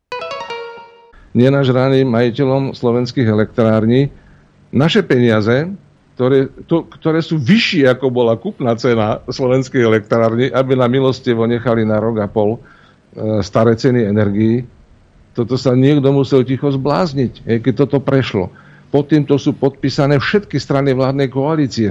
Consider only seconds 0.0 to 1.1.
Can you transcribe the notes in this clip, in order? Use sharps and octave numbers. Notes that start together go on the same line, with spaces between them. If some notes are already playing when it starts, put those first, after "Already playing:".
B4
E5
C#5
A#5
A#4